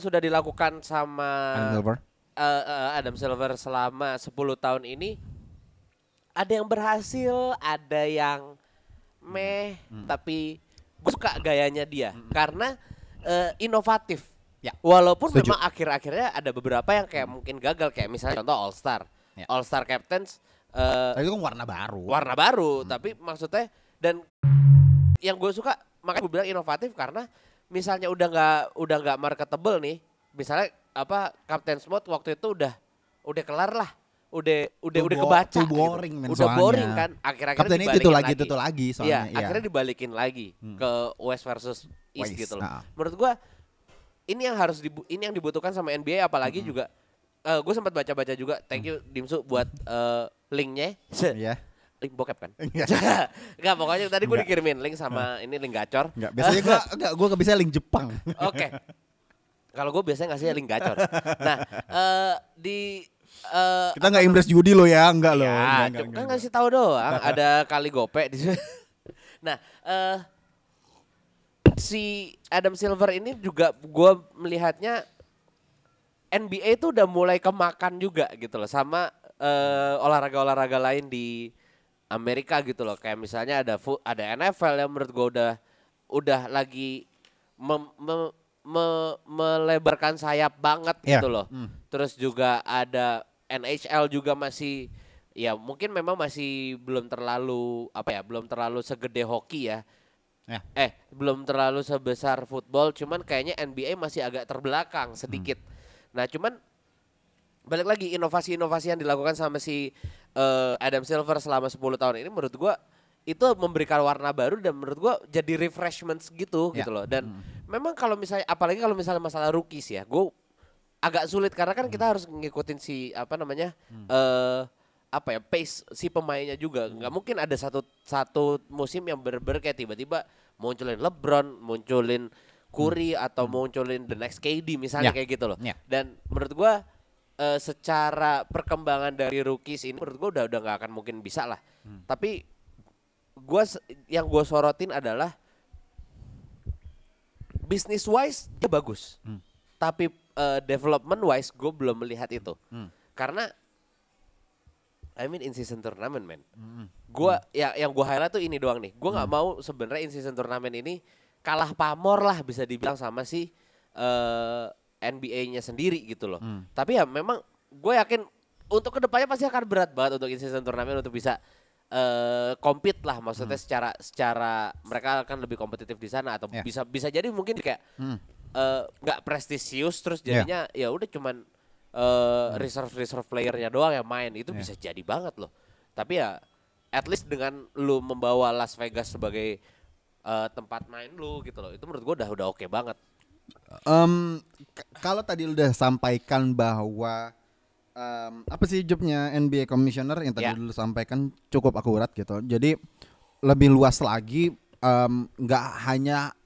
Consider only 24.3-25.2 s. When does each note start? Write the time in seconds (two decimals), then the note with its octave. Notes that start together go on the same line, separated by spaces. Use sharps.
24.43 C#3
24.75 F#2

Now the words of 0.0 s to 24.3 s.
sudah dilakukan sama Adam Silver. eh, eh, Adam Silver selama 10 tahun ini ada yang berhasil, ada yang meh, Hmm. tapi gue suka gayanya dia karena eh, inovatif. Ya. Walaupun Setuju. memang akhir-akhirnya ada beberapa yang kayak mungkin gagal kayak misalnya contoh All Star. Ya. All Star Captains eh, Tapi itu kan warna baru. warna baru tapi maksudnya dan